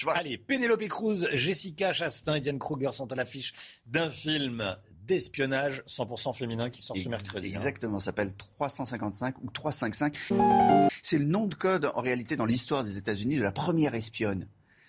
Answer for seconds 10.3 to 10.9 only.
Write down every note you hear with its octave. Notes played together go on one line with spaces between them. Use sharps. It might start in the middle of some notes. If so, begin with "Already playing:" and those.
Already playing: A#2 G3
G#5
G5
F#5
D3 G3 F5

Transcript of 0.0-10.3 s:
Voilà. Allez, Penelope Cruz, Jessica Chastain et Diane Kruger sont à l'affiche d'un film d'espionnage 100% féminin qui sort ce mercredi. Hein. Exactement, ça s'appelle 355 ou 355.